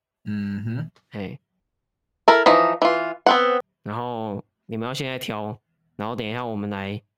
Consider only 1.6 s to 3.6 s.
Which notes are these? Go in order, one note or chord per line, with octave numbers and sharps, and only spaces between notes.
E4 A4 A#4
E3 F3 D#4
E3 F4
B3 C4 F#5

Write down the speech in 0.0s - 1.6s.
嗯哼，嘿，